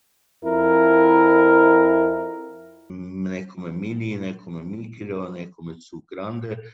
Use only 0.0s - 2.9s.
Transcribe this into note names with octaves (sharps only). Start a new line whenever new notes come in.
F2 E4 A#4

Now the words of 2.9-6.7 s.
nekome mini, nekome mikro, nekome su grande